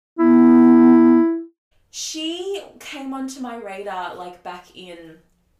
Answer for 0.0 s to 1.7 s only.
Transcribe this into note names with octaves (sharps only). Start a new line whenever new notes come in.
B3 E4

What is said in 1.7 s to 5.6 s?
she came onto my radar like back in